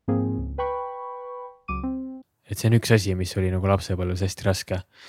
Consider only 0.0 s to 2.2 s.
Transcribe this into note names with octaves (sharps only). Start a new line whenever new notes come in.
G#2 F3 A#3 C4 G#4
C#2
B4 G5 B5 C#6
C#2 F#3 D6 D#7
C4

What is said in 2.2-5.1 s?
et see on üks asi, mis oli nagu lapsepõlves hästi raske,